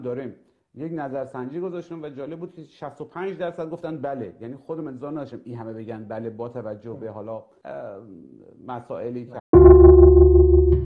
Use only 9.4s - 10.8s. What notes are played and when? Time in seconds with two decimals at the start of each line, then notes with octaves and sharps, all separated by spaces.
9.53 D2 F4 F#4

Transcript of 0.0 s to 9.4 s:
داریم؟ یک نظرسنجی گذاشتم و جالب بود که 65 درصد گفتن بله. یعنی خودم انتظار نداشتم این همه بگن بله با توجه به حالا مسائلی که بله.